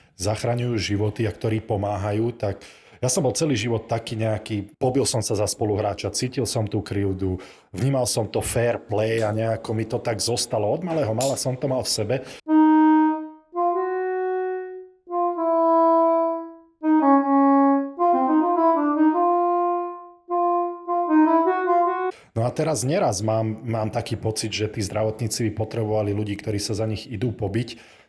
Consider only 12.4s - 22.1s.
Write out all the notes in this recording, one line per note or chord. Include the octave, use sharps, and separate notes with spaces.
D#4
F4
F#4
F4
E4
D#4
C#4
C#4
F4
C4
D#4
F4
E4
D4
D#4
F4
F4
F4
D#4
E4
F#4
F4
F#4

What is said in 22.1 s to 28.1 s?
No a teraz neraz mám, mám taký pocit, že tí zdravotníci by potrebovali ľudí, ktorí sa za nich idú pobiť.